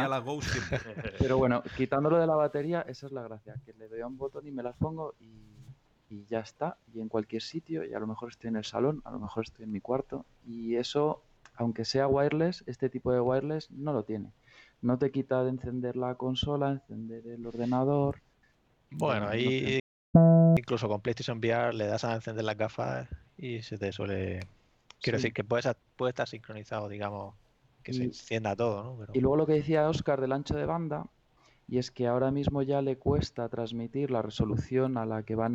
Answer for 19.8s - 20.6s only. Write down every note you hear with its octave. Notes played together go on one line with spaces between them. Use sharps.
E3